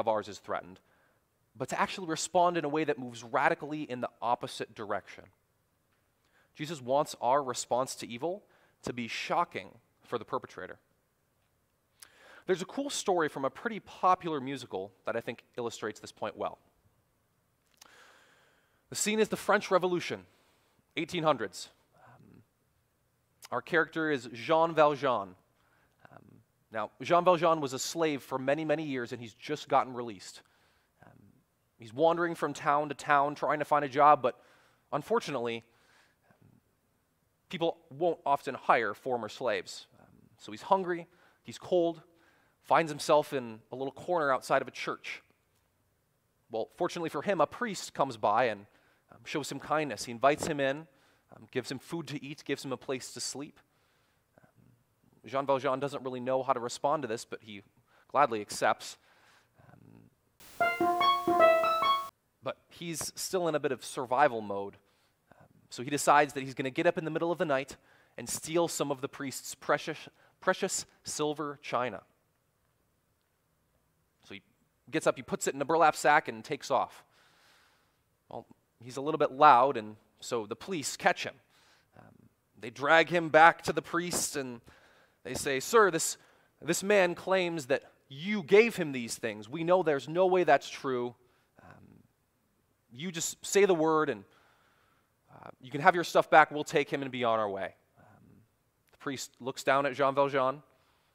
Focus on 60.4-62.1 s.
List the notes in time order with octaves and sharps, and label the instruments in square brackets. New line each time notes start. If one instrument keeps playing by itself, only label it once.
[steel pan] F5
F4
C#6
F4
E5
E6
C#6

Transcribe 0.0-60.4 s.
of ours is threatened, but to actually respond in a way that moves radically in the opposite direction. Jesus wants our response to evil to be shocking for the perpetrator. There's a cool story from a pretty popular musical that I think illustrates this point well. The scene is the French Revolution, 1800s. Um, our character is Jean Valjean. Um, now, Jean Valjean was a slave for many, many years, and he's just gotten released. Um, he's wandering from town to town trying to find a job, but unfortunately, people won't often hire former slaves. Um, so he's hungry, he's cold, finds himself in a little corner outside of a church. Well, fortunately for him, a priest comes by and um, shows him kindness. He invites him in, um, gives him food to eat, gives him a place to sleep. Um, Jean Valjean doesn't really know how to respond to this, but he gladly accepts. Um,